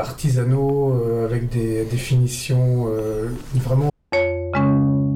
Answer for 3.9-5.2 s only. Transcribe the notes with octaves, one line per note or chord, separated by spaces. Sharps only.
F2 C#5
C#3 G#3 C#4